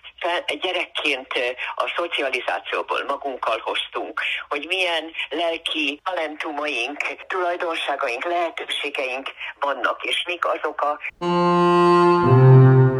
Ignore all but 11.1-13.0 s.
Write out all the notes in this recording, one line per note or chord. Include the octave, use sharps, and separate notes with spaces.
F3
C3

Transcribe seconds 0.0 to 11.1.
fel, gyerekként a szocializációból magunkkal hoztunk, hogy milyen lelki talentumaink, tulajdonságaink, lehetőségeink vannak, és mik azok a